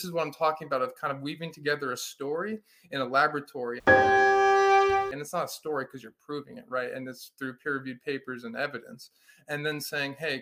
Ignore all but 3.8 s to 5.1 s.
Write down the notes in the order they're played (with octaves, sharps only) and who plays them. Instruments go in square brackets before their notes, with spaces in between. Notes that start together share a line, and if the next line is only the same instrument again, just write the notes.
[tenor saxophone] G4 [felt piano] C5 G#6